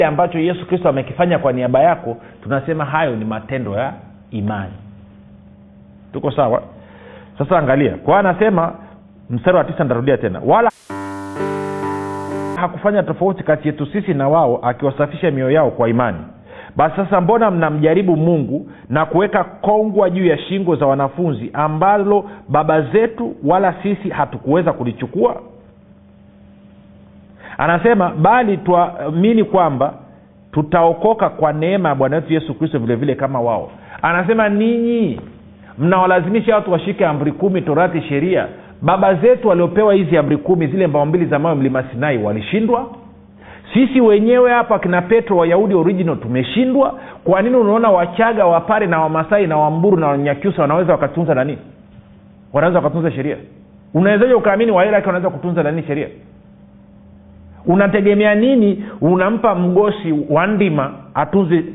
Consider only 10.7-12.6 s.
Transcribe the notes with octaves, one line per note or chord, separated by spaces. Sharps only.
G2
D3 G3
G2
D3 G3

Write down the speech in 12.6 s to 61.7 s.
hakufanya tofauti kati yetu sisi na wao akiwasafisha mioyo yao kwa imani. Basi sasa mbona mnamjaribu mungu na kuweka kongwa juu ya shingo za wanafunzi ambalo baba zetu wala sisi hatukuweza kulichukua? Anasema bali tuamini kwamba tutaokoka kwa neema ya bwana wetu yesu kristo vile vile kama wao. Anasema ninyi mnawalazimisha watu washike amri kumi torati sheria baba zetu waliopewa hizi amri kumi zile mbao mbili za mawe mlima sinai walishindwa. Sisi wenyewe hapa kina petro wayahudi original tumeshindwa. Kwa nini unaona wachaga wapare na wamasai na wamburu na wanyakyusa wanaweza wakatunza nani wanaweza wakatunza sheria. Unawezaje ukaamini wairaki wanaweza kutunza nani sheria? Unategemea nini unampa mgosi wa ndima atunze